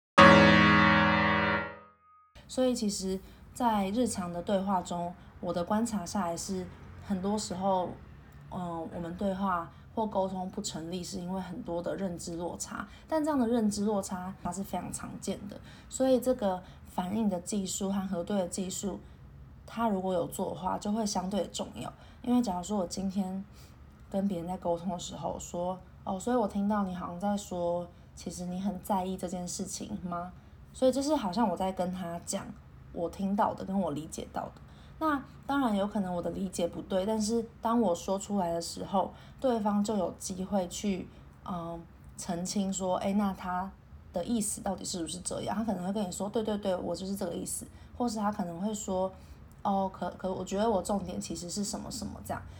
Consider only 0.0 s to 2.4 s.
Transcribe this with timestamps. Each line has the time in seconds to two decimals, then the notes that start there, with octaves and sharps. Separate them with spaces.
0.18 E2 G#2 C#5 D#6